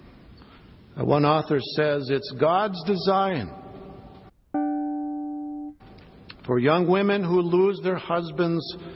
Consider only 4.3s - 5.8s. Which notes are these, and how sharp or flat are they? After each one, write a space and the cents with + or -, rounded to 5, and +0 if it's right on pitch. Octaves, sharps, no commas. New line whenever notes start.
D4 +5 G5 -40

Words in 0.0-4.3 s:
Uh, one author says it's God's design